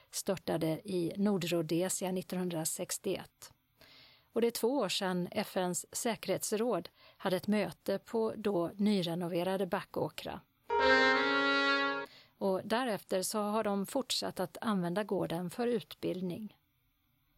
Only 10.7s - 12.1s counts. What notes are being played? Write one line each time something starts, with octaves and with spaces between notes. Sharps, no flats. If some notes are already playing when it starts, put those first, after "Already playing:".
Already playing: G#4 A#4
C4 C5
A#4
C#4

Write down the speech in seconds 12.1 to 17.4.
Och därefter så har de fortsatt att använda gården för utbildning.